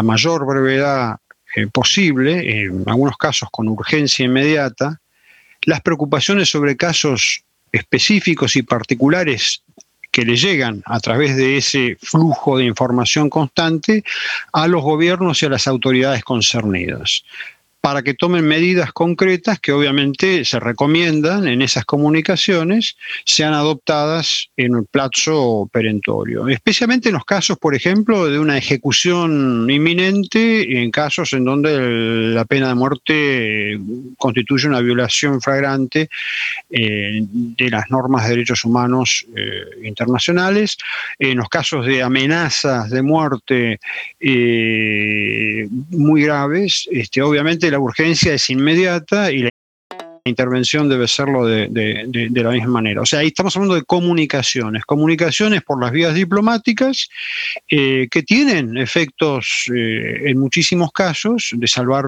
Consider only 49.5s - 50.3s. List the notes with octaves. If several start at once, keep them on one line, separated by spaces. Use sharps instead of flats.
F#3
E3